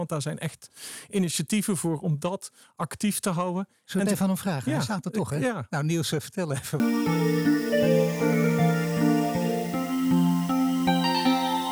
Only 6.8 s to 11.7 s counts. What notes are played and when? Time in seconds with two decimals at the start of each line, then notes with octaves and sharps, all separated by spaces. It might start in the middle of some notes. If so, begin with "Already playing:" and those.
Already playing: A#3 D4 A#4
7.06 E3 A4
7.45 A#3 D4
7.72 D5
7.83 E3 C5
8.20 A#3 D4 A#4
8.33 A4
8.44 A#4
8.59 E3 F5
8.97 A#3 D4
9.35 F3
9.74 C4
10.11 F3
10.49 C4
10.87 F3 G5
11.04 A#5
11.15 A5
11.25 C4 G5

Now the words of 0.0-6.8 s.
Want daar zijn echt initiatieven voor om dat actief te houden. Zullen we even aan hem vragen? Ja, Hij staat er toch, hè? Ja. Nou, Niels, uh, vertel even.